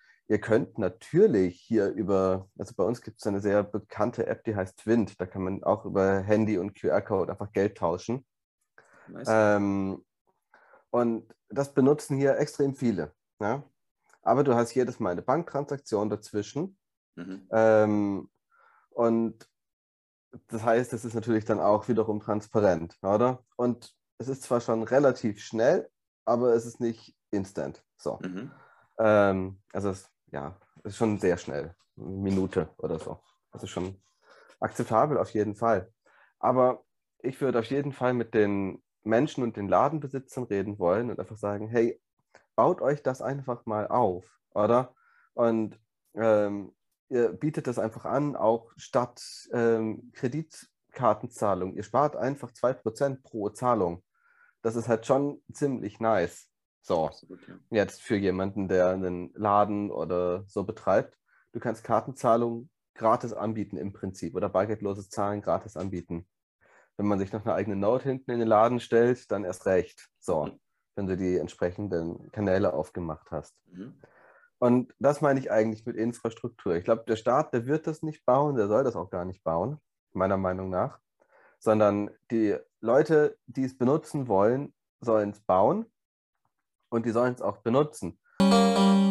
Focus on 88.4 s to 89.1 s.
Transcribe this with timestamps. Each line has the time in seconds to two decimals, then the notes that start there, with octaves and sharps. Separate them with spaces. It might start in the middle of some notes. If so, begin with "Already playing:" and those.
Already playing: G3 C#4
88.52 A#3
88.76 G3